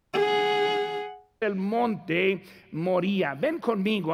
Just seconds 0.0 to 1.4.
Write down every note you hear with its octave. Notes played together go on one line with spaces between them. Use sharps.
G#4 F#5